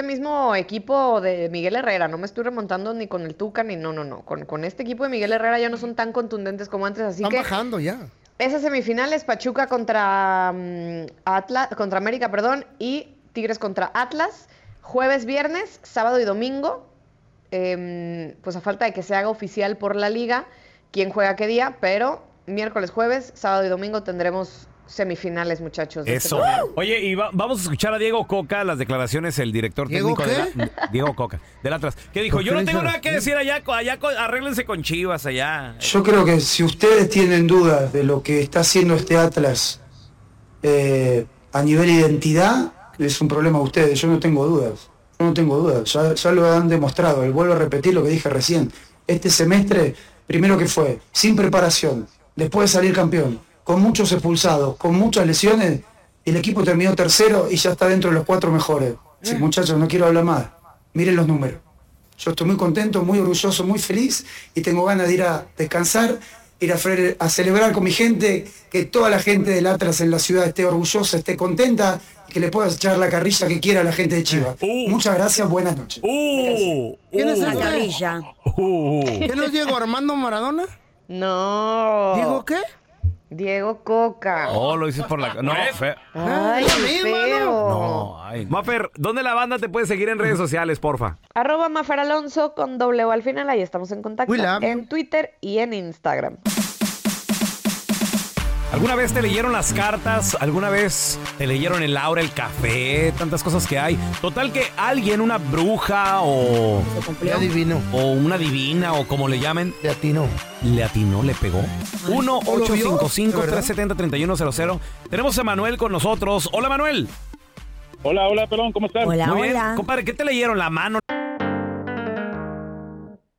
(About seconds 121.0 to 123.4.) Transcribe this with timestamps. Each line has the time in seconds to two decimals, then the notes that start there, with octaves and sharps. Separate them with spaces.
121.09 C4 D4
121.40 G2 D3 A#3 C4
121.87 B3
121.97 A#3
122.06 A3
122.16 G#3 A#3
122.33 D#2 D#3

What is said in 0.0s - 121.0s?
mismo equipo de Miguel Herrera, no me estoy remontando ni con el Tuca ni no, no, no. Con, con este equipo de Miguel Herrera ya no son tan contundentes como antes, así Están que bajando ya. esas semifinales, Pachuca contra mm, Atlas, contra América, perdón, y Tigres contra Atlas, jueves, viernes, sábado y domingo. Em, pues a falta de que se haga oficial por la liga quién juega qué día, pero miércoles, jueves, sábado y domingo tendremos semifinales, muchachos. de este Eso. torneo. Oye, y va- vamos a escuchar a Diego Coca, las declaraciones, el director ¿Diego técnico de la- Diego Coca, del Atlas, que dijo, ¿Por yo qué no tengo nada que decir allá, co- allá co- arréglense con Chivas allá. Yo creo que si ustedes tienen dudas de lo que está haciendo este Atlas eh, a nivel identidad, es un problema de ustedes. Yo no tengo dudas. Yo no tengo dudas. Ya, ya lo han demostrado. Y vuelvo a repetir lo que dije recién. Este semestre, primero que fue, sin preparación, después de salir campeón, con muchos expulsados, con muchas lesiones, el equipo terminó tercero y ya está dentro de los cuatro mejores. Sí, muchachos, no quiero hablar más. Miren los números. Yo estoy muy contento, muy orgulloso, muy feliz y tengo ganas de ir a descansar, ir a, a celebrar con mi gente, que toda la gente del Atlas en la ciudad esté orgullosa, esté contenta y que le pueda echar la carrilla que quiera a la gente de Chivas. Muchas gracias, buenas noches. Uh, ¿Quién es uh, La este? carrilla. uh. ¿Quién es Diego Armando Maradona? No. ¿Diego qué? Diego Coca. Oh, lo dices por la... No, fe- Ay, qué feo. No, ay. Mafer, ¿dónde la banda te puede seguir en redes sociales, porfa? Arroba Mafer Alonso con doble O al final, ahí estamos en contacto. We love you. En Twitter y en Instagram. ¿Alguna vez te leyeron las cartas? ¿Alguna vez te leyeron el aura, el café? Tantas cosas que hay. Total que alguien, una bruja o, adivino. o una divina o como le llamen, De atino. le atinó, le pegó. ¿o lo vio? ¿De verdad? 1-855-370-3100. Tenemos a Manuel con nosotros. Hola, Manuel. Hola, hola, pelón, ¿cómo estás? Hola, Muy bien. hola. Compadre, ¿qué te leyeron? ¿La mano,